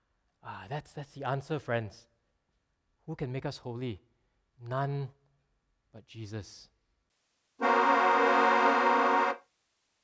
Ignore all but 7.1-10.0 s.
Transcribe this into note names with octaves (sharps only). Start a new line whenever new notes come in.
A#3 B3 C#4 F#4 A#4 C5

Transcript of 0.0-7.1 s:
Ah, that's, that's the answer, friends. Who can make us holy? None but Jesus